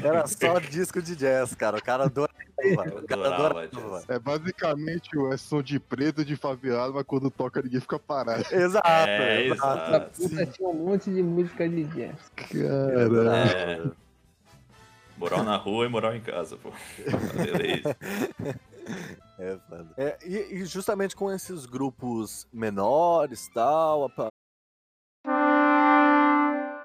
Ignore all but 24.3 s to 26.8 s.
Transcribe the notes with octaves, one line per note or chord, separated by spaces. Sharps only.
C4 D4